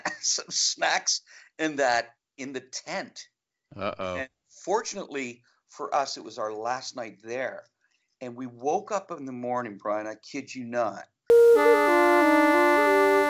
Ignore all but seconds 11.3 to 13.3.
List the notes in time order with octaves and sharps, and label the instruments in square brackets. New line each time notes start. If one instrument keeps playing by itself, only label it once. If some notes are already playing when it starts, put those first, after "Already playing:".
Already playing: [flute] A#4
[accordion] D4 [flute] G#4
[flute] A#4
G#4
F4
D#4
F4
G#4
G4